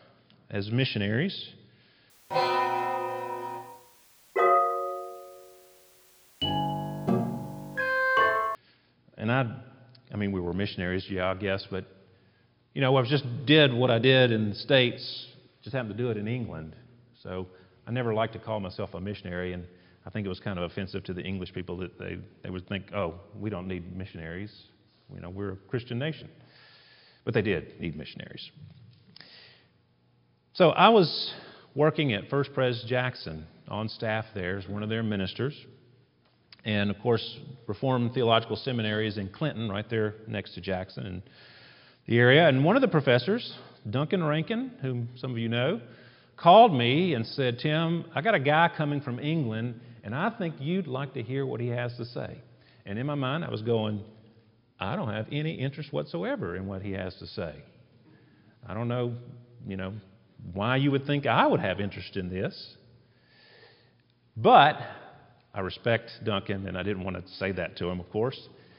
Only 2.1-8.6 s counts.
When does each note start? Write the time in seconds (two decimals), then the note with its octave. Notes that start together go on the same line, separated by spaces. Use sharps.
2.30 A#2 B3 C4
4.36 F#4 A#4 C#5 F5 D#6
6.42 G1 G#5 F#7
7.08 B2 F#3 A#3
7.77 C5 G#6 D#7
8.17 A4 E5 C#6 A6 C7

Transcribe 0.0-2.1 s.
as missionaries.